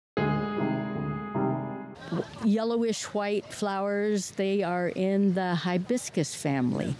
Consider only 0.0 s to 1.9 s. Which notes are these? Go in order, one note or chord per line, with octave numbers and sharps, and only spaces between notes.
D2 G#3 G#4
C3 D#3 G3
D2
C3 D#3 G3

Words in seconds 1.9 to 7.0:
yellowish white flowers. They are in the hibiscus family.